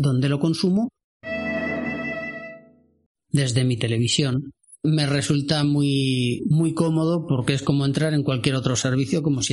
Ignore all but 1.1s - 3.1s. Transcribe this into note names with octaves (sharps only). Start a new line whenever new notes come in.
E2 D3 F3 A3 E5
E5